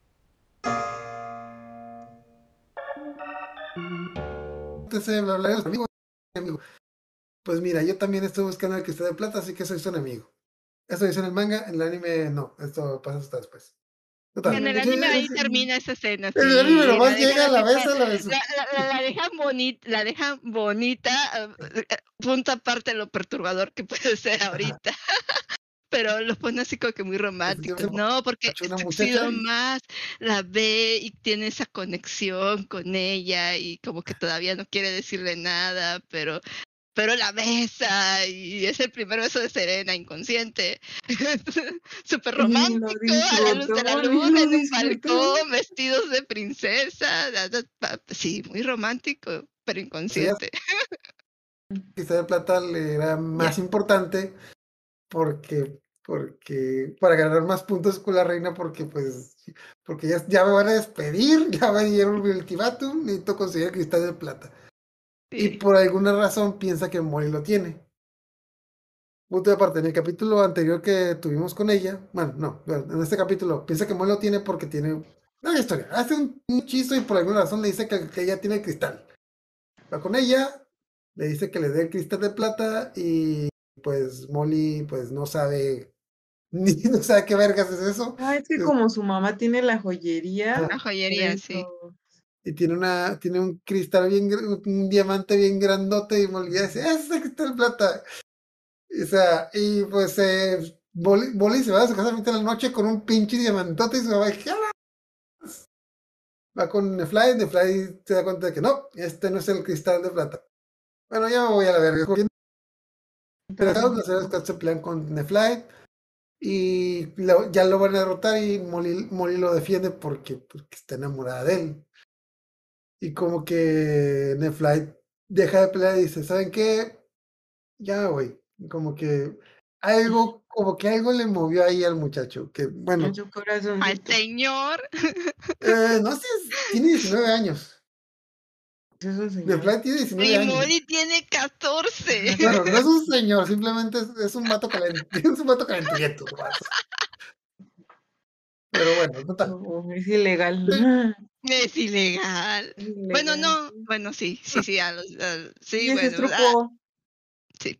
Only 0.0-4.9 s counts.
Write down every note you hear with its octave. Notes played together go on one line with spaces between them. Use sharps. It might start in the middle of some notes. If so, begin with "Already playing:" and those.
A#2 A#3 G#4
C#5 D5 F5 G#5 A5
D4
D5 F#5 A#5 E6
D#5 G5 A6
F3 C#6 F6
D2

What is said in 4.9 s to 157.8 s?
Te sé, bla, bla, bla, amigo, amigo. Pues mira, yo también estoy buscando el cristal de plata, así que soy su enemigo. Eso dice en el manga, en el anime no, esto pasa hasta después. Total. en el anime ahí termina esa escena. En el anime nomás llega, dejan la besa, la besa. La, dejan bonita, la dejan bonita, eh, punto aparte de lo perturbador que puede ser ahorita. pero lo pone así como que muy romántico. No, porque y- más la ve y tiene esa conexión con ella y como que todavía no quiere decirle nada, pero pero la besa y es el primer beso de Serena inconsciente. Súper romántico, a la luz de la luna, en un balcón, vestidos de princesa. Sí, muy romántico, pero inconsciente. Cristal de plata le era más importante porque porque para ganar más puntos con la reina porque pues porque ya, ya me van a despedir ya me dieron mi ultimátum necesito conseguir el cristal de plata y por alguna razón piensa que Molly lo tiene. Punto de aparte en el capítulo anterior que tuvimos con ella bueno no en este capítulo piensa que Molly lo tiene porque tiene una historia. Hace un, un hechizo y por alguna razón le dice que, que ella tiene el cristal. Va con ella le dice que le dé el cristal de plata y pues Molly pues no sabe ni no sabe qué vergas es eso. Ah, es que como su mamá tiene la joyería. La joyería, sí. Y tiene una tiene un cristal bien un diamante bien grandote y Molly dice ese es el cristal de plata o sea y pues eh, Molly, Molly se va a su casa a mitad de la noche con un pinche diamantote y mamá dice, "¿Qué va con Nefly Nefly se da cuenta de que no este no es el cristal de plata. Bueno ya me voy a la verga. Pero los héroes se pelean con Neflight y lo- ya lo van a derrotar y Molly, Molly lo defiende porque, porque está enamorada de él. Y como que Neflight deja de pelear y dice, ¿saben qué? Ya me voy. Como que algo, como que algo le movió ahí al muchacho. Que bueno, En su corazón. Al señor. eh, no sé, tiene 19 años. Neflight tiene 19 Y años. Molly tiene 14. Claro, no es un señor, simplemente es, es un vato calent, es un calenturiento. nomás. Pero bueno, total. Oh, es ilegal. Es ilegal. Es Bueno, no, bueno, sí, sí, sí, a los, a- sí, Sí, bueno, ah, truco.